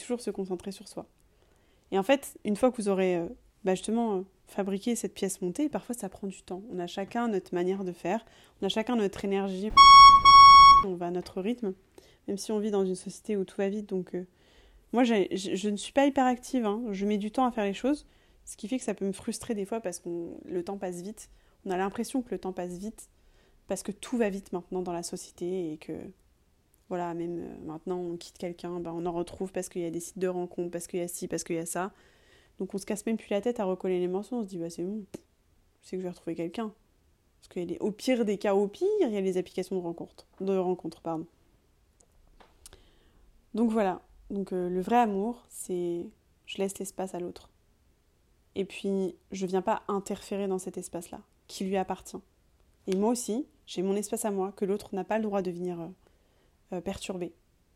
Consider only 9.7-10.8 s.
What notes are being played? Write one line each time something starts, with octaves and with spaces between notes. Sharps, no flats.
C#6
C#6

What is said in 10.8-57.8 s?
on va à notre rythme, même si on vit dans une société où tout va vite. Donc moi je, ne suis pas hyper active, hein. je mets du temps à faire les choses, ce qui fait que ça peut me frustrer des fois parce que le temps passe vite. On a l'impression que le temps passe vite parce que tout va vite maintenant dans la société et que voilà, même euh, maintenant on quitte quelqu'un, ben on en retrouve parce qu'il y a des sites de rencontres, parce qu'il y a ci, parce qu'il y a ça. Donc on se casse même plus la tête à recoller les morceaux, on se dit bah c'est bon, je sais que je vais retrouver quelqu'un. Parce qu'il y a au pire des cas, au pire, il y a les applications de rencontres, de rencontres, pardon. Donc voilà, donc euh, le vrai amour, c'est je laisse l'espace à l'autre. Et puis je viens pas interférer dans cet espace-là, qui lui appartient. Et moi aussi, j'ai mon espace à moi que l'autre n'a pas le droit de venir euh, euh, perturber.